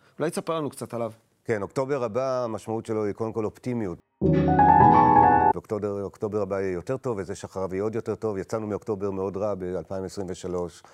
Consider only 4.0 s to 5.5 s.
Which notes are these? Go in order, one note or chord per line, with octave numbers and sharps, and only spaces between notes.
E2 D#3 F#3 C#4
F#5
G#5
A5
B2 G#3 B3 D#4 G#5 B5
A5 C#6
G#5
F#5 A5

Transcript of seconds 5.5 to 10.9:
באוקטובר אוקטובר הבא יהיה יותר טוב, וזה שאחריו יהיה עוד יותר טוב. יצאנו מאוקטובר מאוד רע ב-2023,